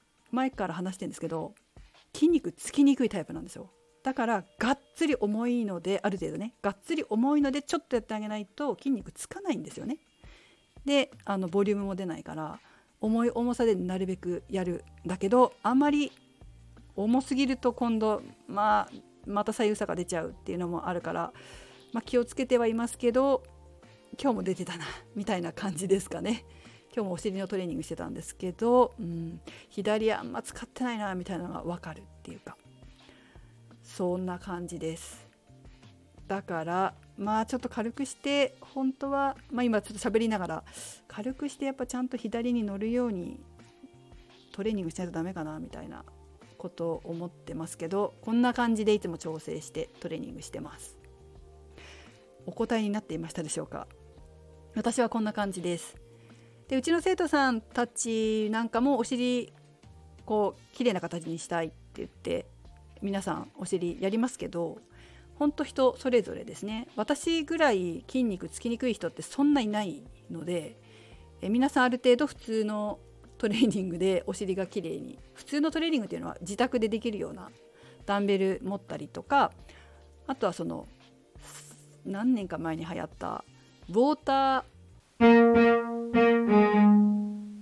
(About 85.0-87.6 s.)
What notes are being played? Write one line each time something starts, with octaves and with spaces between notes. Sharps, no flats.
A#3
A#3
A#3
G#3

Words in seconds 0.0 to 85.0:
前から話してるんですけど筋肉つきにくいタイプなんですよ。だからがっつり重いのである程度ねがっつり重いのでちょっとやってあげないと筋肉つかないんですよね。であのボリュームも出ないから重い重さでなるべくやるだけどあまり重すぎると今度、まあ、また左右差が出ちゃうっていうのもあるから、まあ、気をつけてはいますけど今日も出てたなみたいな感じですかね。今日もお尻のトレーニングしてたんですけど、うん、左あんま使ってないなみたいなのが分かるっていうか。そんな感じです。だからまあちょっと軽くして本当は、まあ、今ちょっと喋りながら軽くしてやっぱちゃんと左に乗るようにトレーニングしないとダメかなみたいなことを思ってますけどこんな感じでいつも調整してトレーニングしてます。お答えになっていましたでしょうか？私はこんな感じです。でうちの生徒さんたちなんかもお尻こう綺麗な形にしたいって言って皆さんお尻やりますけどほんと人それぞれですね。私ぐらい筋肉つきにくい人ってそんないないのでえ皆さんある程度普通のトレーニングでお尻が綺麗に普通のトレーニングっていうのは自宅でできるようなダンベル持ったりとかあとはその何年か前に流行ったウォーター